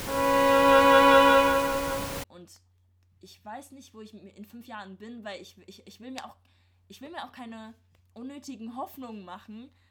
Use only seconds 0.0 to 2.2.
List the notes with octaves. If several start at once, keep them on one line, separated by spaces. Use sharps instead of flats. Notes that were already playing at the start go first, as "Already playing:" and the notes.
C#4 B4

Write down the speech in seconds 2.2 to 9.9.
Und ich weiß nicht, wo ich in fünf Jahren bin, weil ich, ich, ich will mir auch, ich will mir auch keine unnötigen Hoffnungen machen